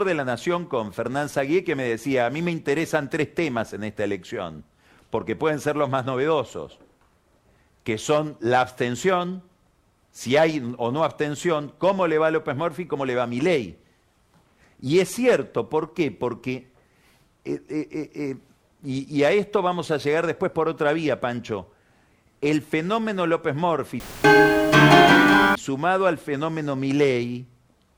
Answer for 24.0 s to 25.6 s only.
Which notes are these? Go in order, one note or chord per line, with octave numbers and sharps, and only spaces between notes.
D#3 D#4 G#4
D3 F3 F#3 A3 A#3 D#4
F#3 C#4 D#4 F4 G#4
G3 B3 D4 F#4 B4
G3 G#3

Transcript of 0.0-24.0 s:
de la Nación, con Fernán Saguié, que me decía, a mí me interesan tres temas en esta elección, porque pueden ser los más novedosos, que son la abstención, si hay o no abstención, cómo le va a López Murphy, cómo le va a ley. Y es cierto, ¿por qué? Porque, eh, eh, eh, y, y, a esto vamos a llegar después por otra vía, Pancho, el fenómeno López Murphy